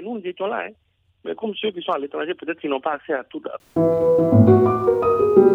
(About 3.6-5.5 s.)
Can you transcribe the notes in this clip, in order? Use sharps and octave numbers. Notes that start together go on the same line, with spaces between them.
E3
B4
E3
A2
F#4
D6
A#4
D#6
G#4
G3